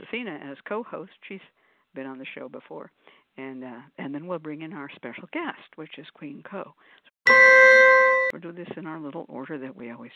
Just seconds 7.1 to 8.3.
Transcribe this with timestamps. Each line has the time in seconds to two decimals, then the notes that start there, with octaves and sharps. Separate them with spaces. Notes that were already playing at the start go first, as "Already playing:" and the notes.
7.27 C5 B6